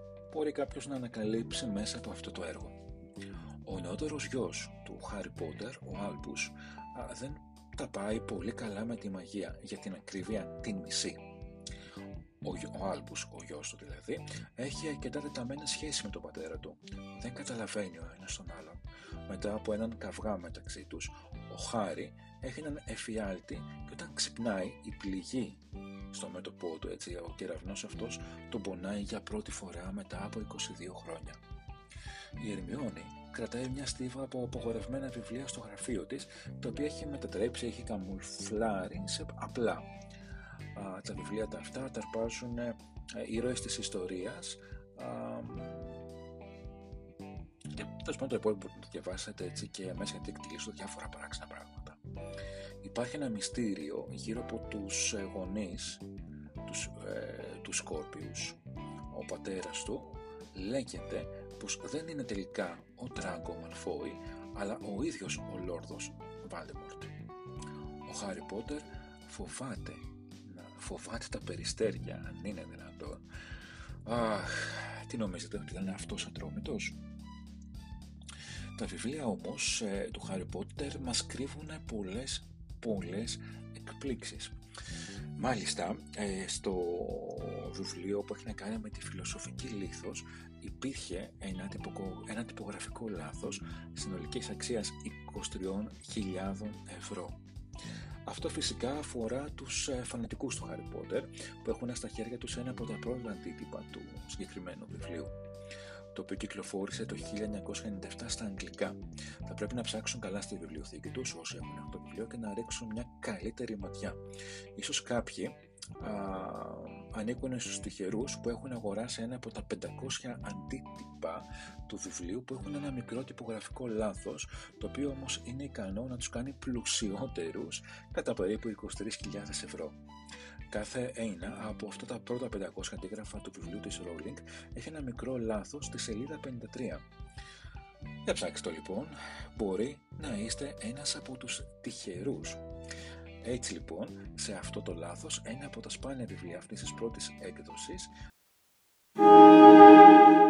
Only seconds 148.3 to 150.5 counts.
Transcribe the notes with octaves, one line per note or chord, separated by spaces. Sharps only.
D#4 G#4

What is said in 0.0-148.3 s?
μπορεί κάποιος να ανακαλύψει μέσα από αυτό το έργο. Ο νεότερος γιος του Harry Potter, ο Άλπους, δεν τα πάει πολύ καλά με τη μαγεία, για την ακρίβεια την μισή. Ο, ο Άλπους, ο γιος του δηλαδή, έχει αρκετά τεταμένη σχέση με τον πατέρα του. Δεν καταλαβαίνει ο ένας τον άλλον. Μετά από έναν καυγά μεταξύ τους, ο Χάρη έχει έναν εφιάλτη και όταν ξυπνάει η πληγή στο μέτωπό του, έτσι, ο κεραυνός αυτός τον πονάει για πρώτη φορά μετά από 22 χρόνια. Η Ερμιόνη κρατάει μια στίβα από απογορευμένα βιβλία στο γραφείο της, τα οποία έχει μετατρέψει, έχει καμουλφλάρει σε απλά. Α, τα βιβλία τα αυτά ταρπάζουν ε, ήρωες της ιστορίας α, και τέλος πάντων το υπόλοιπο μπορείτε να το διαβάσετε έτσι και μέσα γιατί εκτελήσω διάφορα παράξενα πράγματα. Υπάρχει ένα μυστήριο γύρω από τους γονείς τους, ε, τους Σκόρπιους. Ο πατέρας του λέγεται πως δεν είναι τελικά ο Τράγκο Μαλφόη αλλά ο ίδιος ο Λόρδος Βάλτεμορτ. Ο Χάρι Πότερ φοβάται φοβάται τα περιστέρια αν είναι δυνατόν. Αχ, τι νομίζετε ότι είναι αυτός ατρόμητος. Τα βιβλία όμως ε, του Χάρι Πότερ μας κρύβουν πολλές πολλές εκπλήξεις. Μάλιστα, ε, στο βιβλίο που έχει να κάνει με τη φιλοσοφική λήθος υπήρχε ένα, ένα τυπογραφικό λάθος συνολικής αξίας 23.000 ευρώ. Αυτό φυσικά αφορά τους ε, φανατικούς του Harry Potter που έχουν στα χέρια τους ένα από τα πρώτα αντίτυπα του συγκεκριμένου βιβλίου το οποίο κυκλοφόρησε το 1997 στα αγγλικά. Θα πρέπει να ψάξουν καλά στη βιβλιοθήκη τους όσοι έχουν αυτό το βιβλίο και να ρίξουν μια καλύτερη ματιά. Ίσως κάποιοι α, ανήκουν στους τυχερούς που έχουν αγοράσει ένα από τα 500 αντίτυπα του βιβλίου που έχουν ένα μικρό τυπογραφικό λάθος το οποίο όμως είναι ικανό να τους κάνει πλουσιότερους κατά περίπου 23.000 ευρώ. Κάθε ένα από αυτά τα πρώτα 500 αντίγραφα του βιβλίου της Rowling έχει ένα μικρό λάθος στη σελίδα 53. Για ψάξτε το λοιπόν, μπορεί να είστε ένας από τους τυχερούς. Έτσι λοιπόν, σε αυτό το λάθος, ένα από τα σπάνια βιβλία αυτής της πρώτης έκδοσης